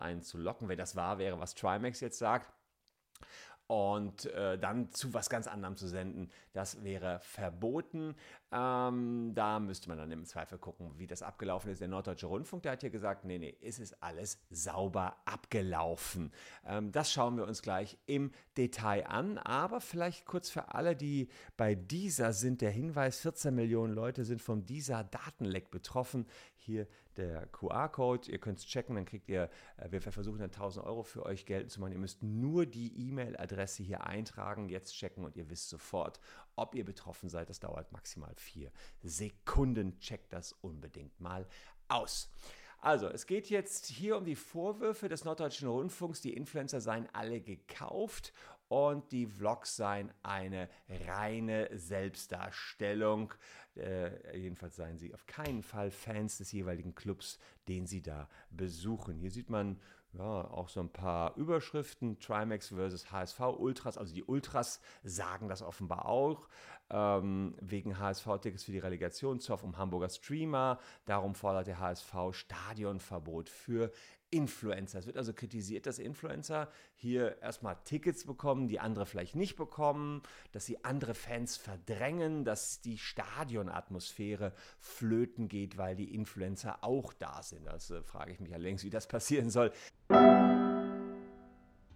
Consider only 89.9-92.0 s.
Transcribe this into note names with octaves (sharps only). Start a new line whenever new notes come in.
G3 B3 E5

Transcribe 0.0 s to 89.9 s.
einen zu locken. Wenn das wahr wäre, was Trimax jetzt sagt, und äh, dann zu was ganz anderem zu senden, das wäre verboten. Ähm, da müsste man dann im Zweifel gucken, wie das abgelaufen ist. Der Norddeutsche Rundfunk, der hat hier gesagt, nee, nee, es ist alles sauber abgelaufen. Ähm, das schauen wir uns gleich im Detail an, aber vielleicht kurz für alle, die bei dieser sind, der Hinweis, 14 Millionen Leute sind vom dieser Datenleck betroffen. Hier der QR-Code, ihr könnt es checken, dann kriegt ihr, äh, wir versuchen dann 1000 Euro für euch geltend zu machen. Ihr müsst nur die E-Mail-Adresse hier eintragen, jetzt checken und ihr wisst sofort, ob ihr betroffen seid. Das dauert maximal vier Sekunden. Checkt das unbedingt mal aus. Also, es geht jetzt hier um die Vorwürfe des Norddeutschen Rundfunks, die Influencer seien alle gekauft und die Vlogs seien eine reine Selbstdarstellung. Äh, jedenfalls seien sie auf keinen Fall Fans des jeweiligen Clubs, den sie da besuchen. Hier sieht man ja, auch so ein paar Überschriften, Trimax versus HSV Ultras, also die Ultras sagen das offenbar auch, ähm, wegen HSV-Tickets für die Relegation, Zoff um Hamburger Streamer, darum fordert der HSV Stadionverbot für Influencer. Es wird also kritisiert, dass Influencer hier erstmal Tickets bekommen, die andere vielleicht nicht bekommen, dass sie andere Fans verdrängen, dass die Stadionatmosphäre flöten geht, weil die Influencer auch da sind. Äh, frage ich mich allerdings, wie das passieren soll.